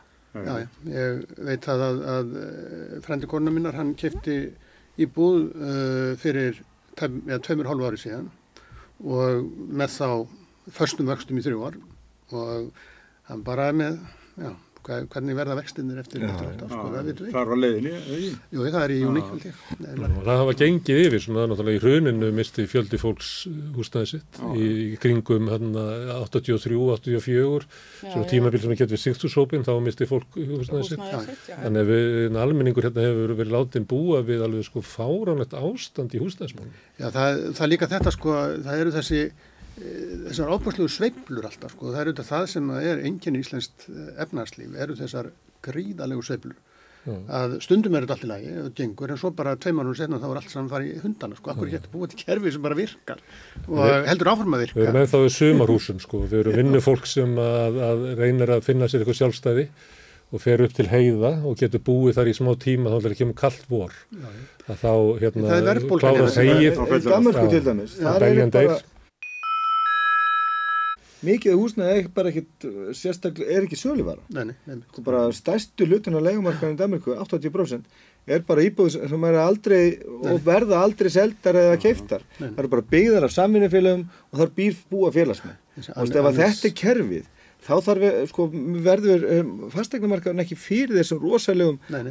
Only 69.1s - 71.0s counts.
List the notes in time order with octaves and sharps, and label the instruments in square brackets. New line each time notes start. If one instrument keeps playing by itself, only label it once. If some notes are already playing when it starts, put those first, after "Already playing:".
[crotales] D#7
E6
E6
G#6
E6
E6
G#6
E6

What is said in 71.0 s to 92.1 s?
Mikið húsnæði er bara ekkit uh, sérstaklega, er ekki söluvara. Nei, nei, nei, Sko bara stærstu hlutin á leigumarkaðinu í Danmarku, 80% er bara íbúð sem er aldrei og verða aldrei seldar eða keiftar. Það eru bara byggðar af samvinnufélagum og þar býr búa félagsmenn. Og ef þetta er kerfið, þá þarf við, sko, verður um, fastegnamarkaðin ekki fyrir þessum rosalegum Nei, nei.